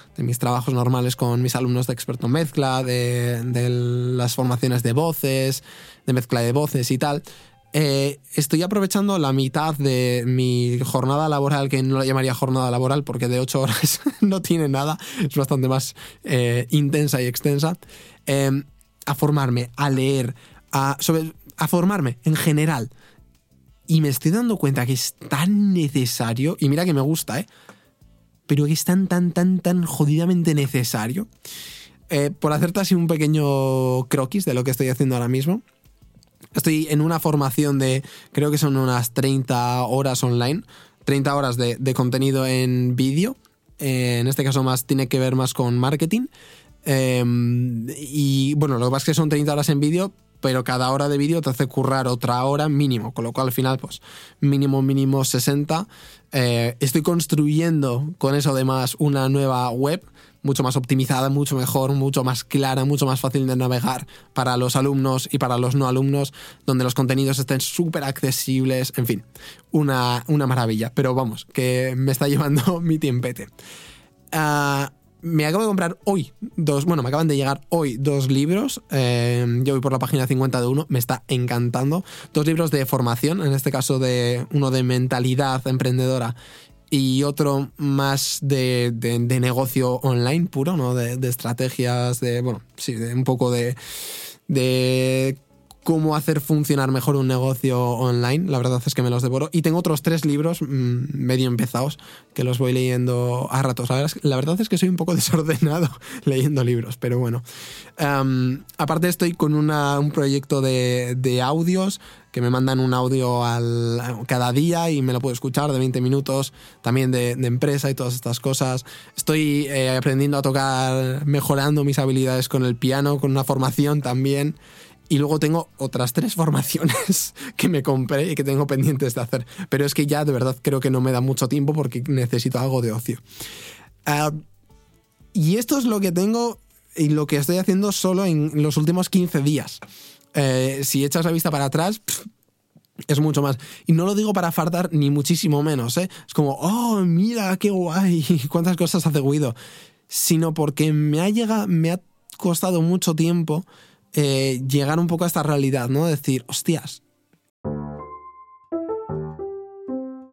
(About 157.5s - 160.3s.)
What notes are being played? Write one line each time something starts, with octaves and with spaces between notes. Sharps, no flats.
D2
C6
E4
A4
D#2
G4
C4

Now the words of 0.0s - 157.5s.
mis trabajos normales con mis alumnos de experto en mezcla, de, las formaciones de voces, de mezcla de voces y tal. Eh, estoy aprovechando la mitad de mi jornada laboral, que no la llamaría jornada laboral porque de 8 horas no tiene nada, es bastante más eh, intensa y extensa, a formarme, a leer, a, a formarme en general y me estoy dando cuenta que es tan necesario, y mira que me gusta, ¿eh? Pero que es tan, tan, tan, tan jodidamente necesario eh, por hacerte así un pequeño croquis de lo que estoy haciendo ahora mismo. Estoy en una formación de, creo que son unas 30 horas online, 30 horas de, contenido en vídeo. Eh, en este caso más tiene que ver más con marketing. Em, y bueno, lo que pasa es que son 30 horas en vídeo, pero cada hora de vídeo te hace currar otra hora mínimo, con lo cual al final, pues mínimo, mínimo 60. Eh, estoy construyendo con eso además una nueva web, mucho más optimizada, mucho mejor, mucho más clara, mucho más fácil de navegar para los alumnos y para los no alumnos, donde los contenidos estén súper accesibles, en fin, una, una maravilla. Pero vamos, que me está llevando mi tiempete. Uh, me acabo de comprar hoy dos, bueno, me acaban de llegar hoy dos libros. Eh, yo voy por la página 50 de uno, me está encantando. Dos libros de formación, en este caso de uno de mentalidad emprendedora y otro más de, negocio online puro, ¿no? De, de, estrategias, de, bueno, sí, de un poco de, de cómo hacer funcionar mejor un negocio online. La verdad es que me los devoro. Y tengo otros tres libros mm, medio empezados que los voy leyendo a ratos. La verdad es que soy un poco desordenado leyendo libros, pero bueno. aparte estoy con un proyecto de, audios que me mandan un audio al, cada día y me lo puedo escuchar de 20 minutos, también de, empresa y todas estas cosas. Estoy eh, aprendiendo a tocar, mejorando mis habilidades con el piano, con una formación también. Y luego tengo otras tres formaciones que me compré y que tengo pendientes de hacer. Pero es que ya de verdad creo que no me da mucho tiempo porque necesito algo de ocio. Ah, y esto es lo que tengo y lo que estoy haciendo solo en los últimos 15 días. Eh, si echas la vista para atrás, es mucho más. Y no lo digo para fartar ni muchísimo menos, ¿eh? Es como, oh, mira, qué guay, cuántas cosas hace Guido. Sino porque me ha llegado, me ha costado mucho tiempo eh, llegar un poco a esta realidad, ¿no? Decir, hostias,